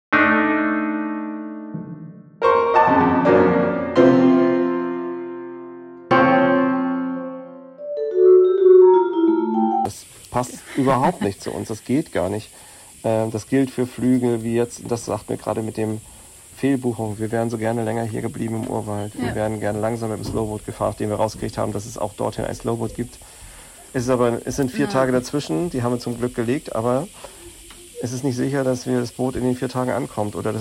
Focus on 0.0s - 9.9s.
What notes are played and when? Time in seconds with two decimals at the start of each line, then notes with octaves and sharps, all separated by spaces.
0.13 A3 D4 D#4
2.42 A#4 C5 C#6
2.74 D#5 F#5 A5 D6
2.87 F2 C#3
3.01 F2
3.25 F2 F3 F#3 A#3 C#4 D4
3.96 C3 F3 C4 F4 E5 C6
6.11 F3 C4 C#5
7.78 D5
7.97 A4
8.11 F#4
8.26 E6
8.45 G4
8.58 F#4
8.82 A#5
8.94 F4
9.13 E4
9.28 A3
9.54 G5
9.71 F#5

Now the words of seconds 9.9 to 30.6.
Das passt überhaupt nicht zu uns. Das geht gar nicht. Ähm, Das gilt für Flüge wie jetzt, das sagt mir gerade mit dem Fehlbuchung. Wir wären so gerne länger hier geblieben im Urwald. Wir Ja. wären gerne langsam mit dem Slowboot gefahren, nachdem wir rausgekriegt haben, dass es auch dorthin ein Slowboot gibt. Es ist aber, es sind vier Ja. Tage dazwischen, die haben wir zum Glück gelegt, aber es ist nicht sicher, dass wir das Boot in den vier Tagen ankommt oder dass